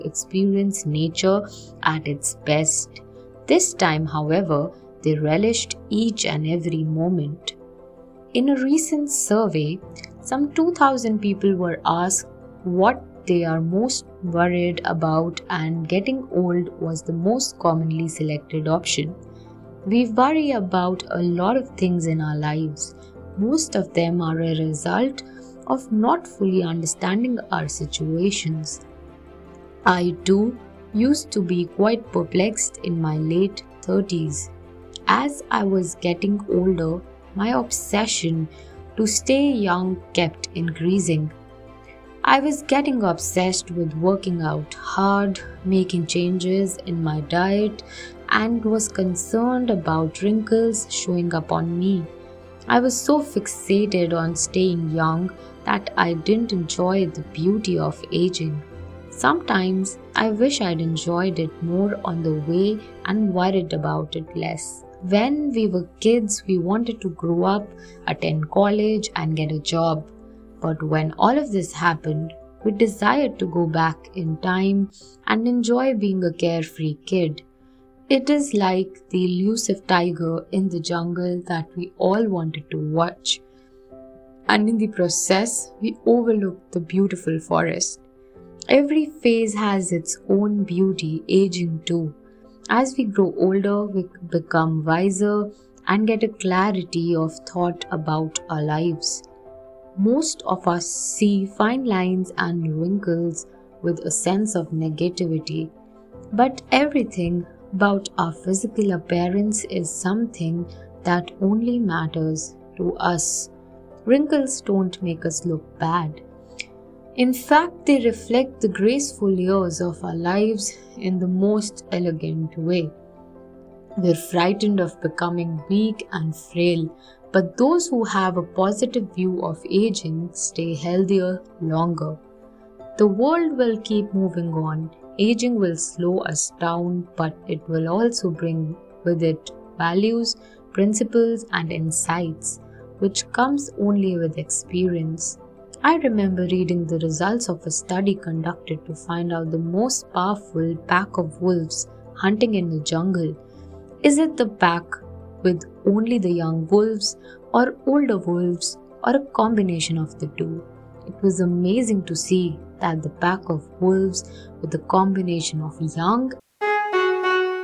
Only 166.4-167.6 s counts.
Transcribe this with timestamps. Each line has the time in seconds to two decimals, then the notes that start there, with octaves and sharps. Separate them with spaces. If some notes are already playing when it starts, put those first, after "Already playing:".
166.61 G#4
166.93 F#4
167.24 F#4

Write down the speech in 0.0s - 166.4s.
experience nature at its best. This time, however, they relished each and every moment. In a recent survey, some 2000 people were asked what they are most worried about, and getting old was the most commonly selected option. We worry about a lot of things in our lives. Most of them are a result of not fully understanding our situations. I too used to be quite perplexed in my late 30s. As I was getting older, my obsession to stay young kept increasing. I was getting obsessed with working out hard, making changes in my diet, and was concerned about wrinkles showing up on me. I was so fixated on staying young that I didn't enjoy the beauty of aging. Sometimes I wish I'd enjoyed it more on the way and worried about it less. When we were kids, we wanted to grow up, attend college, and get a job. But when all of this happened, we desired to go back in time and enjoy being a carefree kid. It is like the elusive tiger in the jungle that we all wanted to watch. And in the process, we overlooked the beautiful forest. Every phase has its own beauty, aging too. As we grow older, we become wiser and get a clarity of thought about our lives. Most of us see fine lines and wrinkles with a sense of negativity, but everything about our physical appearance is something that only matters to us. Wrinkles don't make us look bad. In fact, they reflect the graceful years of our lives in the most elegant way. We're frightened of becoming weak and frail, but those who have a positive view of aging stay healthier longer. The world will keep moving on. Aging will slow us down, but it will also bring with it values, principles, and insights, which comes only with experience. I remember reading the results of a study conducted to find out the most powerful pack of wolves hunting in the jungle. Is it the pack with only the young wolves, or older wolves, or a combination of the two? It was amazing to see that the pack of wolves with a combination of young